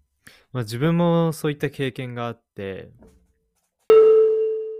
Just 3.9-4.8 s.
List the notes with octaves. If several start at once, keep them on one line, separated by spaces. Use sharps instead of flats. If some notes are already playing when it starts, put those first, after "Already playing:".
Already playing: A4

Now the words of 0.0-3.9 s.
まあ、自分もそういった経験があって、